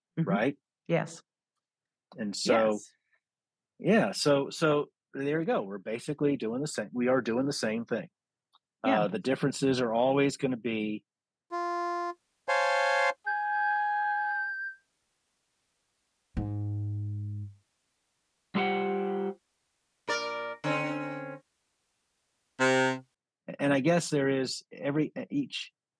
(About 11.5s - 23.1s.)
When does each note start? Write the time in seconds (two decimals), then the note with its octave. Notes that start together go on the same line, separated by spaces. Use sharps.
11.51 F4
12.48 C5 C#5 F5 G#5 A5 C6
13.26 G#5 G6
16.37 G#2
18.55 G3 F4 G4 C5 F#5 G5
20.08 A#2 A#4 D5
20.64 D3 C4 C#4
22.60 C3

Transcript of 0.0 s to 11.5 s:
mm-hmm. right? Yes. And so, yes. yeah, so so there you go. We're basically doing the same. We are doing the same thing. Yeah. Uh, the differences are always going to be,